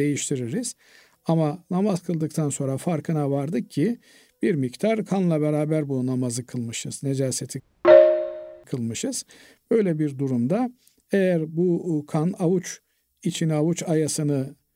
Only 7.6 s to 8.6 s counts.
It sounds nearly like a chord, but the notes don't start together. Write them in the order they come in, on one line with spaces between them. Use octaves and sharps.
F4 D#5 C#5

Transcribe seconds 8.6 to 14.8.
kılmışız. Böyle bir durumda eğer bu kan avuç içine avuç ayasını